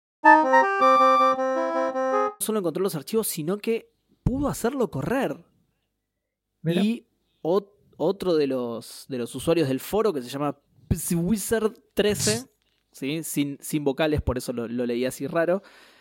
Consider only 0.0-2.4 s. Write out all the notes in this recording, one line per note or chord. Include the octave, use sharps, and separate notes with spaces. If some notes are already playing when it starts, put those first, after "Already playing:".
D#4 A5
C4
A#5
G4
C4 D6
C4
C4
C4
E4
C4
C4
G#4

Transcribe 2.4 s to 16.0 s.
solo encontró los archivos, sino que pudo hacerlo correr. Mira. Y ot- otro de los, de los usuarios del foro que se llama Wizard13, ¿sí? sin, sin vocales, por eso lo, lo leí así raro,